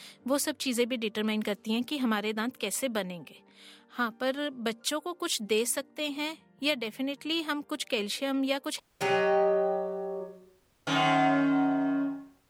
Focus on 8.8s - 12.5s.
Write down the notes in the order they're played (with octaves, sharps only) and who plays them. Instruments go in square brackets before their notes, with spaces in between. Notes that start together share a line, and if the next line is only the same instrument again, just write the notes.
[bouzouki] F#3 G4 D#5
[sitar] F#2 D#3 C#4